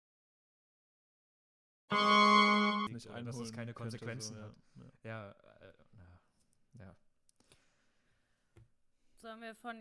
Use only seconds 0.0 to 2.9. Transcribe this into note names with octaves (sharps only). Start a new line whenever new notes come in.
G#3 C6 C#6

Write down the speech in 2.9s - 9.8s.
das nicht oder dass es keine Konsequenzen so, hat. Ja, ja, äh, ja. Sollen wir von